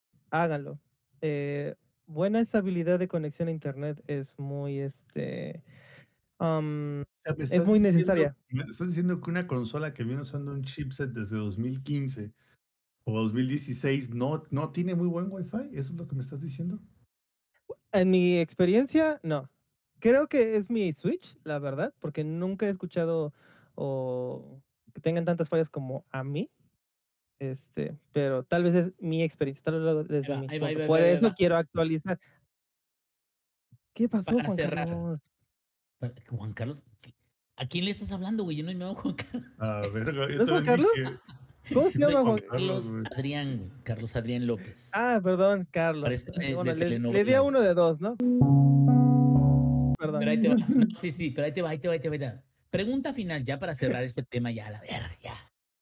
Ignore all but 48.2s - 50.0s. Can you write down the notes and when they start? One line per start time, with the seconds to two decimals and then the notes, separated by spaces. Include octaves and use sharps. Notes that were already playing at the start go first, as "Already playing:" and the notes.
Already playing: B3
48.41 C#3
48.88 B3
49.35 C#2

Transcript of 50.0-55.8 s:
Perdón. Pero ahí te va. No, sí, sí, pero ahí te va, ahí te va, ahí te va. ahí te va. Pregunta final, ya para cerrar este tema, ya, a la verga, ya.